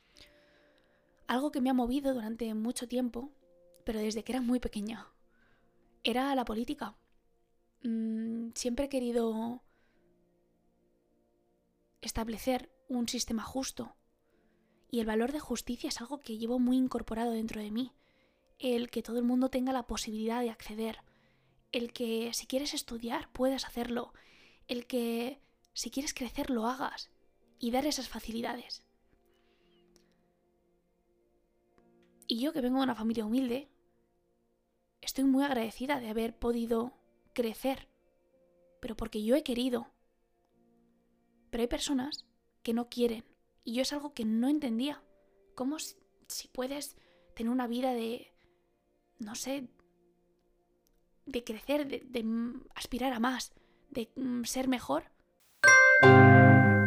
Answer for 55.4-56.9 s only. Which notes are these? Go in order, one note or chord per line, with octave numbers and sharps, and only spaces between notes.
C5 D5 G6 C7
G#2 C3 G4 C5 F5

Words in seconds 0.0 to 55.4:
Algo que me ha movido durante mucho tiempo, pero desde que era muy pequeña, era la política. Mm, siempre he querido establecer un sistema justo. Y el valor de justicia es algo que llevo muy incorporado dentro de mí. El que todo el mundo tenga la posibilidad de acceder. El que si quieres estudiar puedas hacerlo. El que si quieres crecer, lo hagas y dar esas facilidades. Y yo que vengo de una familia humilde, estoy muy agradecida de haber podido crecer, pero porque yo he querido. Pero hay personas que no quieren y yo es algo que no entendía. ¿Cómo si, puedes tener una vida de, no sé, de crecer, de, aspirar a más, de mm, ser mejor?